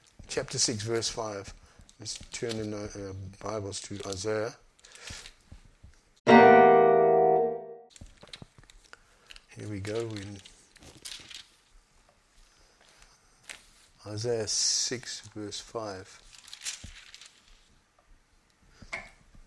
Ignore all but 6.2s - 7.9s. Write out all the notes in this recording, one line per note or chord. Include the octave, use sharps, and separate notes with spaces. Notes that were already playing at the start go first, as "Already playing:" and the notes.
E2 A3 A#3 E4 G4 F#5